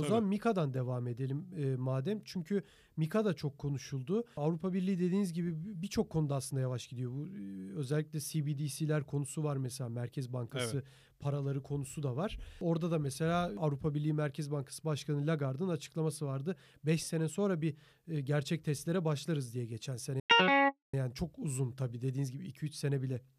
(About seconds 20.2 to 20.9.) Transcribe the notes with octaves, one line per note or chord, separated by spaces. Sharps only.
A#4
F#3
C#4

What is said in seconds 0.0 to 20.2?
O tabii. zaman Mika'dan devam edelim e, madem. Çünkü Mika da çok konuşuldu. Avrupa Birliği dediğiniz gibi birçok konuda aslında yavaş gidiyor. Bu e, özellikle CBDC'ler konusu var mesela Merkez Bankası evet. Paraları konusu da var. Orada da mesela Avrupa Birliği Merkez Bankası Başkanı Lagarde'ın açıklaması vardı. 5 sene sonra bir e, gerçek testlere başlarız diye geçen sene.